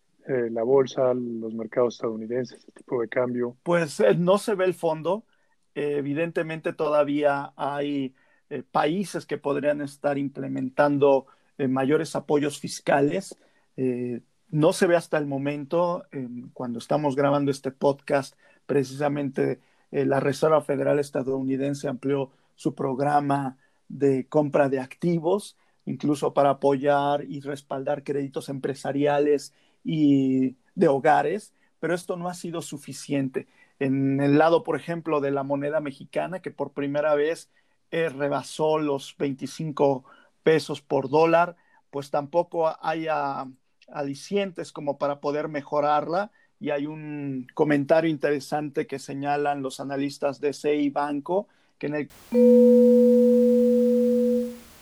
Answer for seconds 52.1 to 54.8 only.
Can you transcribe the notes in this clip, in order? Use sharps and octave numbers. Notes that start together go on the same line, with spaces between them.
A#3 B4